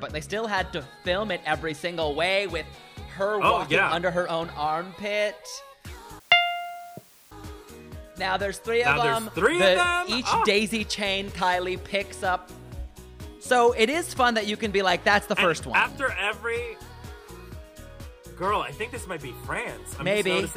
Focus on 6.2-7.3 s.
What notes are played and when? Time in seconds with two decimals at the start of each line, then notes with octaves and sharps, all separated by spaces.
6.32 F5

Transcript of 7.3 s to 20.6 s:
Now there's three Now of there's them. three of them? Each Oh. daisy chain Kylie picks up. So it is fun that you can be like, that's the And first one. After every girl, I think this might be France. I'm Maybe. just